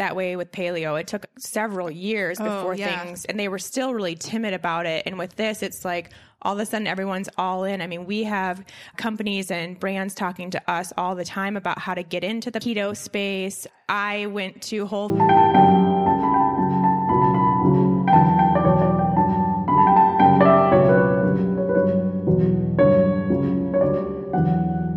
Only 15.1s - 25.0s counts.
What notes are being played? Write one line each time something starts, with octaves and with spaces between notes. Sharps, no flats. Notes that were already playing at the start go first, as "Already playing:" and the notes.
Already playing: A2 E3 G3
A5
G5
A5
F#2 D3 G3 G5
C#2 C#3 G3 A5
B5
G5
A5
F#2 C#3 F#3 A5
A5
C#2 B2 F#3 B5
A5
B5
D2 C#3 F#3
G5
E2 D3 F#3 A5
G5
D5
E2 B2 F#3 C#5
D5
G5
G2 F#3 A5
F#2 D3 G3 B5
A5
G5
A5
F#2 C#3 G3 G5
D5
E5
C#2 B2 F#3 C#5
B4
C#5
F#2 D3 G3 B4
C#5
B4
G2 F#3 C#5
E2 B2 F#3
G2 D3 F#3 C#5
C#2 C#3 F#3
C#5
D2 D3 G3 D5
E2 D3 F#3 F#5